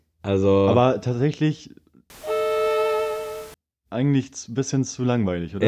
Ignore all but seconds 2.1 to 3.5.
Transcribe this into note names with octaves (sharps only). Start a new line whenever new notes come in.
A4 D#5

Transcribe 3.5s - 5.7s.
eigentlich ein bisschen zu langweilig, oder?